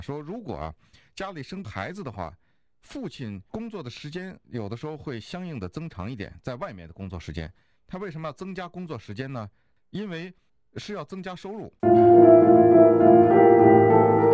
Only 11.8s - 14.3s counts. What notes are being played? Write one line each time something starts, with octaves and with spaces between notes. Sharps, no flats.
A2 F4
F4
E3 A#3
E4
A2 F4
E3 A#3 E4
A2 F4
F4
E3 A#3 G4
A2 G4
E3 A#3 A4
A#4